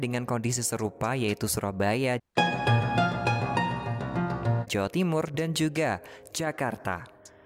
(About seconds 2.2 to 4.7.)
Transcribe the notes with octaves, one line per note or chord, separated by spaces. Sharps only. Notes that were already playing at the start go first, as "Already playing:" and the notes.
F3 G#5
C2
A#2 G#5
C2
F3 F5
C2
A#2 G#5
C2
F3 A#5
C2
A#2
C2
F3
C2
A#2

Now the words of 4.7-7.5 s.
Jawa Timur, dan juga Jakarta.